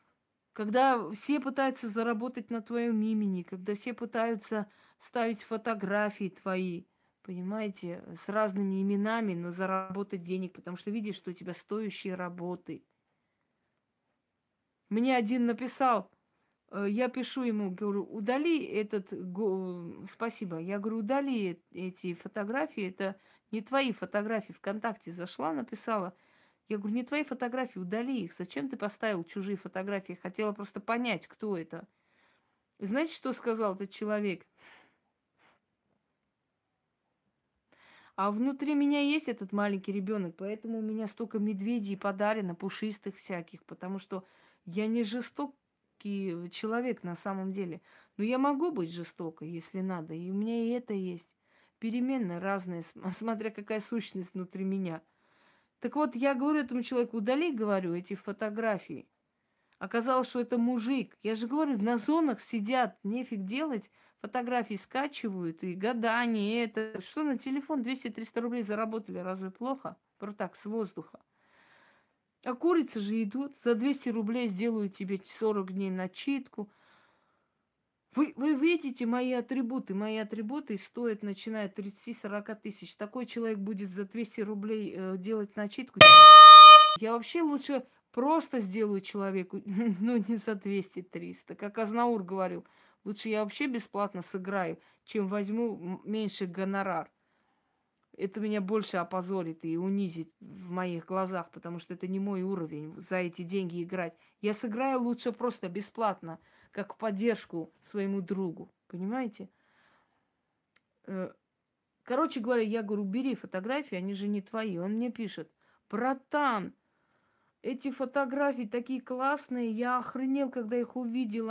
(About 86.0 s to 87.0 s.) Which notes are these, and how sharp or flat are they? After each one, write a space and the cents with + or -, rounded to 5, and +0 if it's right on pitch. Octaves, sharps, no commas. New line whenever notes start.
D#5 -25